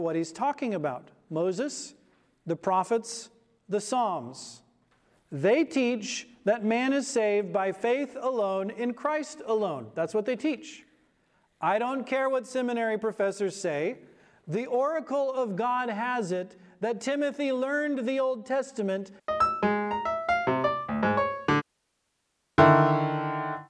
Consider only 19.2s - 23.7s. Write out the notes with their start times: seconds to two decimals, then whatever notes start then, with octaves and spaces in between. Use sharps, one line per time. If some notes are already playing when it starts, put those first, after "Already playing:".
19.28 D#5
19.40 E6
19.63 G#3
19.91 A#5
20.05 E5
20.29 F5
20.47 C3
20.64 D5
20.88 D2
21.03 G#2
21.17 C#5
21.48 D3
22.58 D3 D#3 E4